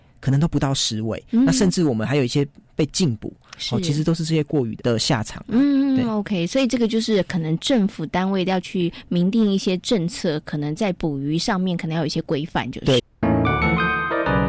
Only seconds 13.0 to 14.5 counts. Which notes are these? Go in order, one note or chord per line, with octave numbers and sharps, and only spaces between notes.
E2 A2 A3 A#3 C#4 D#4
D2 F#5 D6
E3 F3 A4 C#7
C6 D#6 G6
E4 A#4 C5 D5 D#5
B1 C#3 G#4 B4 D5 A#5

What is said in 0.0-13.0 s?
可能都不到十尾。嗯。那甚至我们还有一些被禁捕，哦，是其实都是这些过于的下场。嗯对，OK，所以这个就是可能政府单位要去明定一些政策，可能在捕鱼上面可能要有一些规范，就是了。